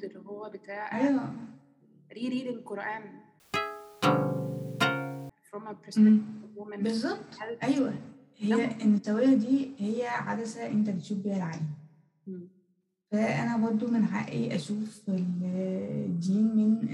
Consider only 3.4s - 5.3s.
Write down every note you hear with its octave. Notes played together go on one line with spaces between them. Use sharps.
G#4 E5
B2 D3 F3 G3 A3 C#4
C#3 F4 A#4 C5 F#5 A#5